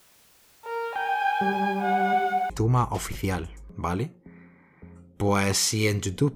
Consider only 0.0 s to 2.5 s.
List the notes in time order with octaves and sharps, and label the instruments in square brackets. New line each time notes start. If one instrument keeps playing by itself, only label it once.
[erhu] A#4
[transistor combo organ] G5 [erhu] G#5
[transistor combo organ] G3
[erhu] F#5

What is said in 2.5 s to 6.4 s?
Tuma Oficial, ¿vale? Pues si en YouTube